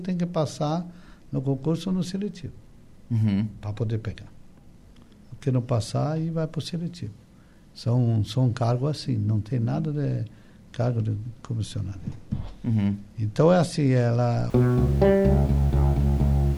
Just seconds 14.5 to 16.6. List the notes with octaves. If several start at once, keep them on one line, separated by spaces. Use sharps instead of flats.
B2
C#2
G3
C#2
C#2
C#2
C#2
C#2